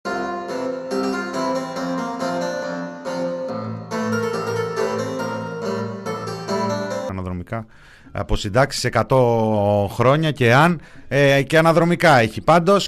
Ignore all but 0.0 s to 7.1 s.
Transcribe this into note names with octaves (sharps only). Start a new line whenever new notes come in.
C2 F4
C3 E3
C2 G4
G4
F4
C3 E3 E4
C4
F2 C4
A#3
C3 F3 C4
D4
F2
C3 F3
A1
A2 E3 A3
A#4
A4
A1 G4
A#4
A4
A2 E3 A3 G4
C4
A1 A#4
A2 G3
A1 A4
G4
A2 G3 E4
D4
C4